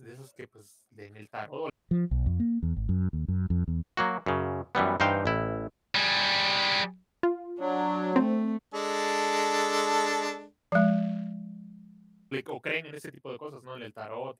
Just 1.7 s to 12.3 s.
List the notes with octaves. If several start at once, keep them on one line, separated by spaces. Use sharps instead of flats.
F3
B1
F2
A#3
E2
G#1
F#2
D#2
F#2
F2
E2
F#3 A#3 F#4
F#2 C#3
F#2 E3 G3 B3
G2 E3 D#4 C5 F5 G5
A1 E4
G3 G#4
F4
F#3 D4
A3 C4
G#3 D4 A4
F3 G#3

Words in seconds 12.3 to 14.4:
le, o creen en ese tipo de cosas, ¿no? En el tarot